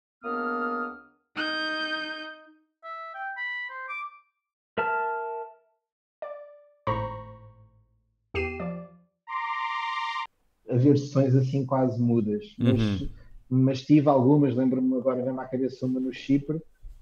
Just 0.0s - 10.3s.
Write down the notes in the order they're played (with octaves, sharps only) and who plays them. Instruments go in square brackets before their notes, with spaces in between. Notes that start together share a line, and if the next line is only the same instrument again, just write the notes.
[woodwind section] C#2 A#3 B3 D4 D#6 F6
[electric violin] D#4 G6
[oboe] E5
G5
B5
C5
D6
[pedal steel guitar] A#4 E5 A5 F6
[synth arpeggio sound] D5
G#1 A2 C5 A#5 B5 C#6
E2 G4 C7 D#7 E7
F3 D5
[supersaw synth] A#5 C6 D6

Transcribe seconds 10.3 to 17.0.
haver sessões assim quase mudas. Mas, uhum. mas tive algumas, lembro-me agora, vem-me à cabeça uma no Chipre,